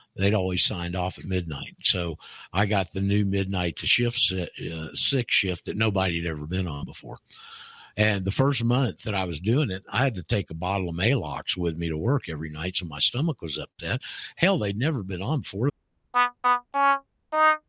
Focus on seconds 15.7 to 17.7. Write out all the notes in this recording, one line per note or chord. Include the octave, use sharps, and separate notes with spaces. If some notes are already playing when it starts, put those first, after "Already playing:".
B3
B3
C#4
D#4